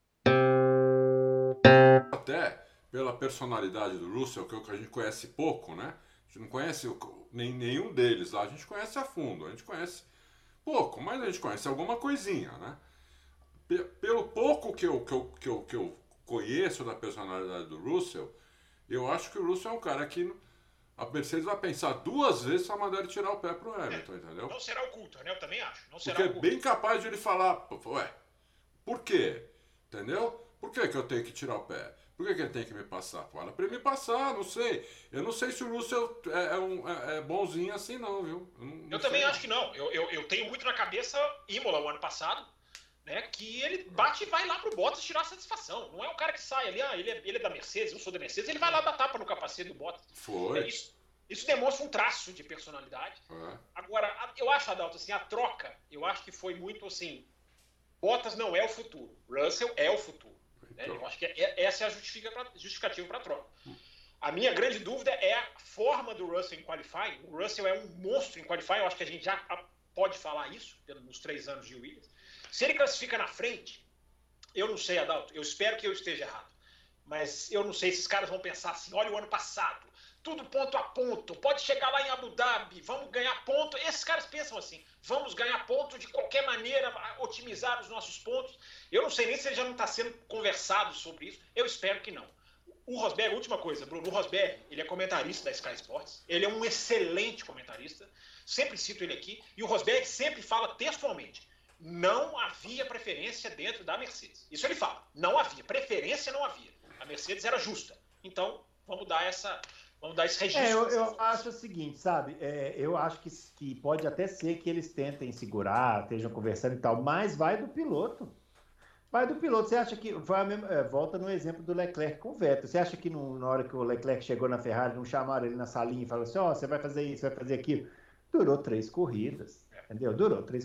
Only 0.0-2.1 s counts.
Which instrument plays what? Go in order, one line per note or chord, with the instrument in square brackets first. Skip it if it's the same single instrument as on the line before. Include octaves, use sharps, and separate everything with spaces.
[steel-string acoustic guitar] C3
C3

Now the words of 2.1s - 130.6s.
até, pela personalidade do Russell, que, é o que a gente conhece pouco, né? A gente não conhece nem, nenhum deles lá, a gente conhece a fundo, a gente conhece pouco, mas a gente conhece alguma coisinha, né? Pelo pouco que eu, que eu, que eu, que eu conheço da personalidade do Russell, eu acho que o Russell é um cara que a Mercedes vai pensar duas vezes para mandar ele tirar o pé pro Hamilton, é, entendeu? Não será oculto, né? Eu também acho. Não será Porque é bem capaz de ele falar, ué, por quê? Entendeu? Por que, que eu tenho que tirar o pé? Por que, que ele tem que me passar? Fala para ele me passar, não sei. Eu não sei se o Russell é, é, um, é, é bonzinho assim, não, viu? Eu, não, não eu também acho que não. Eu, eu, eu tenho muito na cabeça Imola o ano passado né, que ele bate e vai lá pro Bottas tirar satisfação. Não é um cara que sai ali, ah, ele é, ele é da Mercedes, eu sou da Mercedes, ele vai lá dar tapa no capacete do Bottas. Foi. É isso, isso demonstra um traço de personalidade. É. Agora, eu acho, Adalto, assim, a troca, eu acho que foi muito assim. Bottas não é o futuro. Russell é o futuro. Né? Então. Eu acho que é, essa é a justificativa para a troca. A minha grande dúvida é a forma do Russell em qualifying. O Russell é um monstro em qualifying, eu acho que a gente já pode falar isso, nos três anos de Williams. Se ele classifica na frente, eu não sei, Adalto, eu espero que eu esteja errado. Mas eu não sei se esses caras vão pensar assim: olha o ano passado, tudo ponto a ponto, pode chegar lá em Abu Dhabi, vamos ganhar ponto. Esses caras pensam assim: vamos ganhar ponto de qualquer maneira, otimizar os nossos pontos. Eu não sei nem se ele já não está sendo conversado sobre isso, eu espero que não. O Rosberg, última coisa, Bruno, Rosberg, ele é comentarista da Sky Sports, ele é um excelente comentarista, sempre cito ele aqui, e o Rosberg sempre fala textualmente não havia preferência dentro da Mercedes. Isso ele fala. Não havia. Preferência não havia. A Mercedes era justa. Então, vamos dar essa. Vamos dar esse registro. É, eu, eu acho o seguinte, sabe? É, eu acho que, que pode até ser que eles tentem segurar, estejam conversando e tal, mas vai do piloto. Vai do piloto. Você acha que. É, volta no exemplo do Leclerc com o Vettel. Você acha que no, na hora que o Leclerc chegou na Ferrari, não chamaram ele na salinha e falaram assim: ó, oh, você vai fazer isso, vai fazer aquilo? Durou três corridas. Entendeu? Durou três